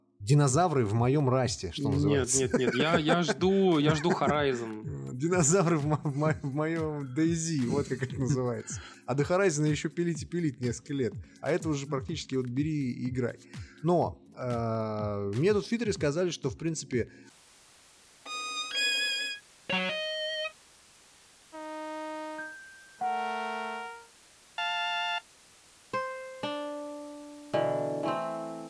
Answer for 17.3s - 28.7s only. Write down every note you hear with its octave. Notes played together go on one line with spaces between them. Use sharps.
D#6
G#6 D#7
F#3 C#5
D#5
D#4
G6
A3 A#4 F#5
F5 A5
C5
D4
B2 D3 E3
E3 A3 C4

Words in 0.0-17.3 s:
Динозавры в моем расте, что называется. Нет, нет, нет, я, я жду, я жду Horizon. Динозавры в, мо- в моем Дейзи, вот как это называется. А до Horizon еще пилить и пилить несколько лет. А это уже практически вот бери и играй. Но э, мне тут в Твиттере сказали, что в принципе,